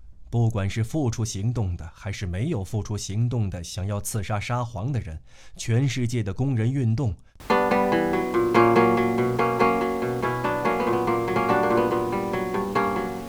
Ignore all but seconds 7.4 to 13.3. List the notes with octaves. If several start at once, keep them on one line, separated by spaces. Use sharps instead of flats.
G2 B3 D4
G3 B3
E3
F#3
A#2
A#2 A#3 C#4
F#3 A#3 C#4
F#3
B2
B2 A#3 C#4
F#3 A#3 C#4
F#3
B2
B2 C#4 E4
F#3 B3 D4
F#3 A#3 C#4
B3
A#2
B3
A#2 A#3
F#3
A#3 C#4
G3 D4 F#4
A#3
A#2
B3
A#2 B3
G3
F#3
G2
G2 A#3 C#4
F#3